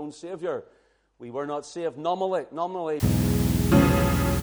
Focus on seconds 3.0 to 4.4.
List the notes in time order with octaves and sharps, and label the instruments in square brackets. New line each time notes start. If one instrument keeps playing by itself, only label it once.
[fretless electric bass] B1 E2 G#2
[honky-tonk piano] F1 C#3 F3